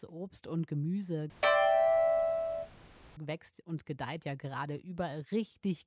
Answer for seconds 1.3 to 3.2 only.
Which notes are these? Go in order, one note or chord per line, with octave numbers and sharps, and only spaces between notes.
D5 E5 G5 C6